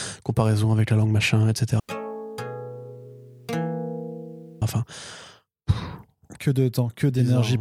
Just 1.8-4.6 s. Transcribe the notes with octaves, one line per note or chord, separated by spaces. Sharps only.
A3 C#4 D#5
B2 G#4
E3 A#3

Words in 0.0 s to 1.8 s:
comparaison avec la langue machin, etc.